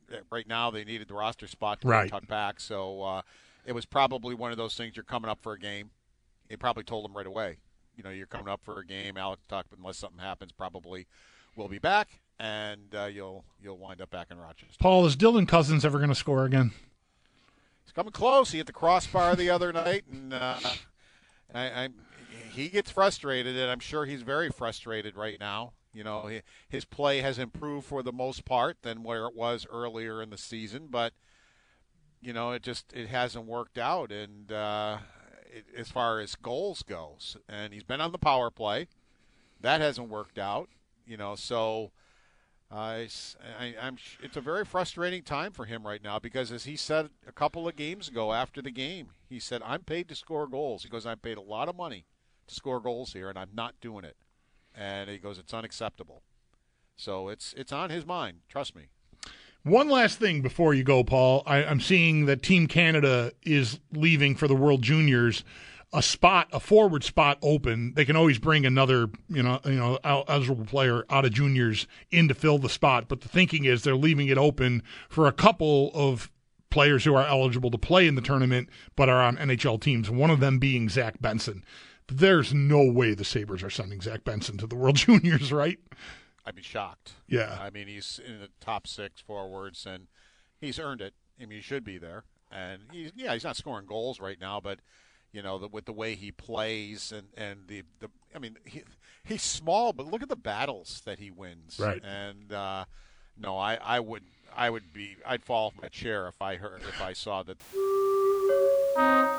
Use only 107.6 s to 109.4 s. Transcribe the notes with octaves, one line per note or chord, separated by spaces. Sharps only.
G4
C#5
C4 D#4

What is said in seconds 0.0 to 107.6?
right now they needed the roster spot to Right. Tuch back. So uh, it was probably one of those things. You're coming up for a game. They probably told him right away. You know, you're coming up for a game. Alex Tuch, but unless something happens, probably will be back, and uh, you'll you'll wind up back in Rochester. Paul, is Dylan Cozens ever going to score again? He's coming close. He hit the crossbar the other night, and uh, I, I, he gets frustrated, and I'm sure he's very frustrated right now. You know, he, his play has improved for the most part than where it was earlier in the season, but you know, it just it hasn't worked out. And uh, it, as far as goals goes, and he's been on the power play, that hasn't worked out. You know, so. Uh, I, I'm, it's a very frustrating time for him right now because, as he said a couple of games ago after the game, he said, "I'm paid to score goals." He goes, "I'm paid a lot of money to score goals here, and I'm not doing it." And he goes, "It's unacceptable." So it's it's on his mind. Trust me. One last thing before you go, Paul. I, I'm seeing that Team Canada is leaving for the World Juniors. A spot, a forward spot open. They can always bring another, you know, you know, eligible player out of juniors in to fill the spot. But the thinking is they're leaving it open for a couple of players who are eligible to play in the tournament, but are on NHL teams. One of them being Zach Benson. There's no way the Sabres are sending Zach Benson to the World Juniors, right? I'd be shocked. Yeah. I mean, he's in the top six forwards, and he's earned it. I mean, he should be there. And he's yeah, he's not scoring goals right now, but you know, the, with the way he plays and and the the, I mean, he, he's small, but look at the battles that he wins. Right. And uh, no, I I would I would be I'd fall off my chair if I heard if I saw that